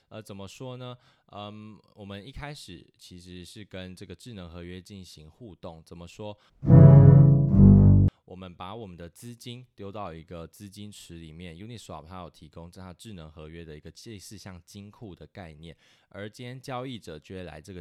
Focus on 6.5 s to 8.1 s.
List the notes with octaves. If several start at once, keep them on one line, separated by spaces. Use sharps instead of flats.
G1 G2 C#3 E3
G1 G2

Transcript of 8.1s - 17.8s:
我们把我们的资金丢到一个资金池里面，Uniswap 它有提供这它智能合约的一个类似像金库的概念，而今天交易者就会来这个。